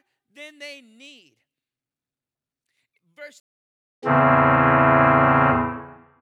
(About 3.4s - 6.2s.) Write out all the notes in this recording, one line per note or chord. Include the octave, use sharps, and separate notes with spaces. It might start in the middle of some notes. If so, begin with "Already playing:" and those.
E2 A2 C#3 E3 C4